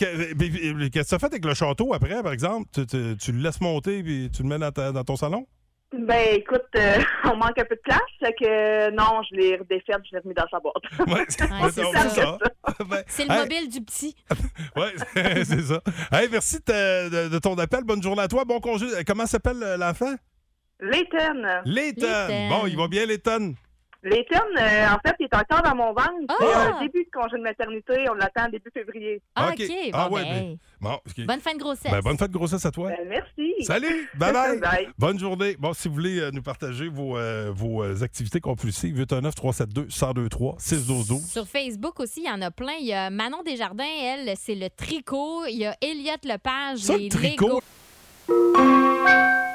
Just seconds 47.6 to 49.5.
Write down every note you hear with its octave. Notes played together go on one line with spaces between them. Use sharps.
F4 A#4
C4 C#6
F#5 G6 C#7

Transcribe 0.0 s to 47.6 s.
euh, Qu'est-ce que tu as fait avec le château après, par exemple? Tu, tu- tu le laisses monter puis tu le mets dans, ta- dans ton salon? Ben écoute, euh, on manque un peu de place, fait que non, je l'ai redéfaite, je l'ai remis dans sa boîte. Ouais, Ouais, c'est ça. Ben, C'est le hey, mobile du petit. Ouais, c'est ça. Hey, merci de, ta- de- de ton appel. Bonne journée à toi. Bon congé. Comment s'appelle euh, l'enfant? Layton. Layton. Layton. Bon, il va bien, Layton. Layton, euh, en fait, il est encore dans mon ventre. Ah! Il y a un début de congé de maternité, on l'attend début février. Ah, OK. OK. Bon, Ah, ouais, ben, ben, Bon, ok. Bonne fin de grossesse. Ben, bonne fête de grossesse à toi. Ben, merci. Salut! Bye bye! Bye. Bonne journée. Bon, si vous voulez euh, nous partager vos, euh, vos euh, activités compulsives, 819-372-1023, 612 Sur Facebook aussi, il y en a plein. Il y a Manon Desjardins, elle, c'est le tricot. Il y a Elliot Lepage, Ça, les le tricot, Legos.